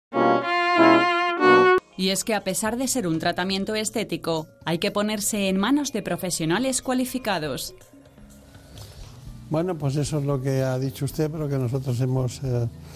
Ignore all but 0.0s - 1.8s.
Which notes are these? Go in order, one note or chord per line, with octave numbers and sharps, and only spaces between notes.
B2 G3 A#3 C#4 D4 F4
F4
B2 G#3 C#4 E4
B2 F#3 A#3 D4 F#4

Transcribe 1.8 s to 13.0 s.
Y es que a pesar de ser un tratamiento estético, hay que ponerse en manos de profesionales cualificados. Bueno, pues eso es lo que ha dicho usted, pero que nosotros hemos eh,